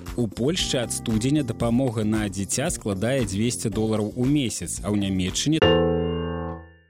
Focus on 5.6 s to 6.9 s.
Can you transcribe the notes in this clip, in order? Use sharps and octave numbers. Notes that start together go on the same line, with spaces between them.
E2 A4 C5 A6 F7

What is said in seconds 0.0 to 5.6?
У Польшчы ад студзеня дапамога на дзіця складае 200 долараў у месяц, а ў нямметчыне